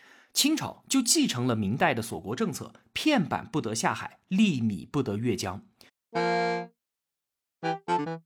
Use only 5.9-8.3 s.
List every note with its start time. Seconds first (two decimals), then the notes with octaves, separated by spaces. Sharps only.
6.15 F3 A#3
7.63 E3 G4
7.88 F3 A4
7.98 D3
8.06 E3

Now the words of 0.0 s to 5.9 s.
清朝就继承了明代的锁国政策，片板不得下海，粒米不得越江。